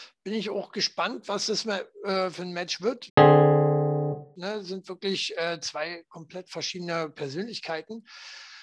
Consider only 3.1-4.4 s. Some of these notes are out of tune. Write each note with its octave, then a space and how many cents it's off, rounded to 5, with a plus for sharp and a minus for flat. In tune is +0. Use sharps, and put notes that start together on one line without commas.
D3 +15 C4 +5 G#4 +0